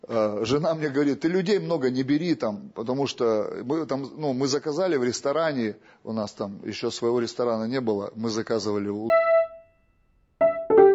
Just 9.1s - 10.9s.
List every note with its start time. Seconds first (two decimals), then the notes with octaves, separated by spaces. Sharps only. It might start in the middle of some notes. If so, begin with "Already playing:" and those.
Already playing: E5
10.41 E5
10.70 A4
10.77 G4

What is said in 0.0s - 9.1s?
э, жена мне говорит, ты людей много не бери там, потому что мы, там, ну, мы заказали в ресторане, у нас там еще своего ресторана не было, мы заказывали у